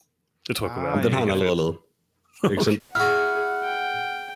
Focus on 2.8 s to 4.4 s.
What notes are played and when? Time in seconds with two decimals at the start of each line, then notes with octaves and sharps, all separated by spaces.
2.95 E4 F#4 G#4 F#5 F6
3.63 G5